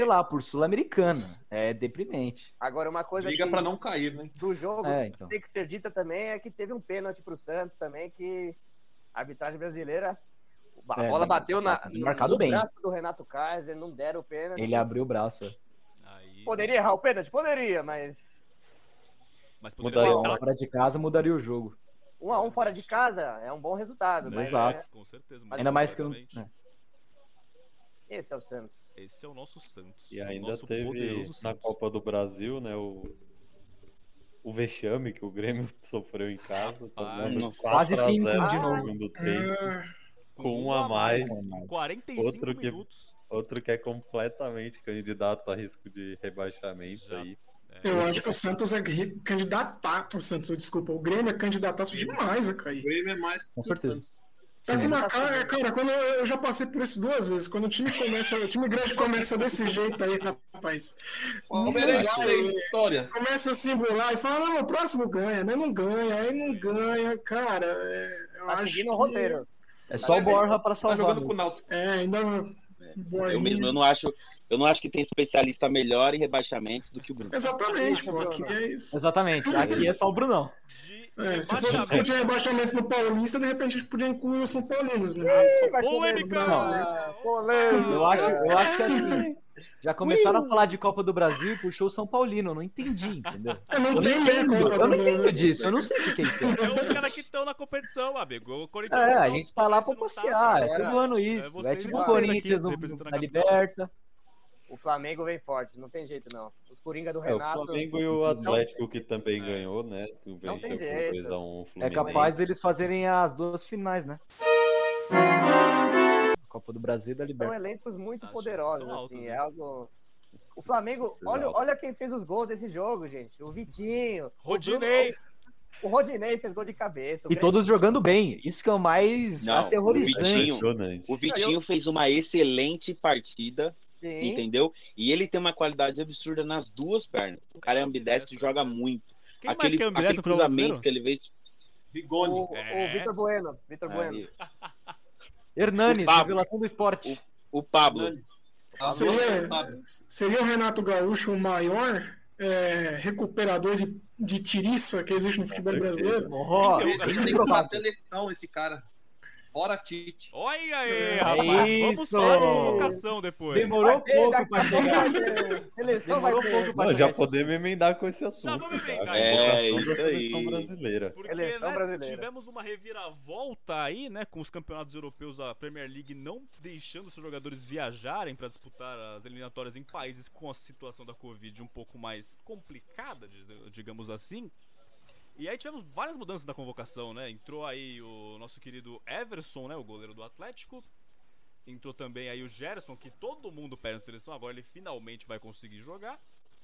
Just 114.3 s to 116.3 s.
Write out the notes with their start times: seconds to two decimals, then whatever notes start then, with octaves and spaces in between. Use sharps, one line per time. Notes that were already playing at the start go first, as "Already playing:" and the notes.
114.42 A#4 D#5
115.10 E3 F#3 C#4 F4 C7
115.41 C4 D4 D#4 F#4 G4 C5
115.91 C4 E4 F#4 A4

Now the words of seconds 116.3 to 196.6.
Copa do Brasil e da São Liberta. elencos muito As poderosos, são altas, assim. né? É algo. O Flamengo, olha, olha quem fez os gols desse jogo, gente. O Vitinho. o Rodinei. O Rodinei fez gol de cabeça. E todos jogando bem. Isso que é o mais Não, aterrorizante. o Vitinho- Impressionante. O Vitinho fez uma excelente partida, Sim. entendeu? E ele tem uma qualidade absurda nas duas pernas. O cara é ambidestro e joga muito. Quem mais aquele que é aquele cruzamento que ele fez. O, É. o Vitor Bueno. Vitor Bueno. Hernanes, O Pablo. revelação do esporte. o Pablo. Ah, Seria, seria o Renato Gaúcho o maior é, recuperador de, de tiriça que existe no futebol brasileiro? Quem Ele seleção, esse cara. Fora Tite. Olha aí, É rapaz. Vamos falar de convocação depois. Demorou Vai pouco daqui pra a pouco chegar. Seleção vai Demorou pouco pra Não, chegar já podemos emendar com esse assunto. vamos cara. emendar. É, Convocação da isso seleção aí. brasileira. Porque Seleção né, brasileira. tivemos uma reviravolta aí, né, com os campeonatos europeus, a Premier League não deixando seus jogadores viajarem para disputar as eliminatórias em países com a situação da Covid um pouco mais complicada, digamos assim. E aí tivemos várias mudanças na convocação, né? Entrou aí o nosso querido Everson, né, o goleiro do Atlético. Entrou também aí o Gerson, que todo mundo pede na seleção, agora ele finalmente vai conseguir jogar.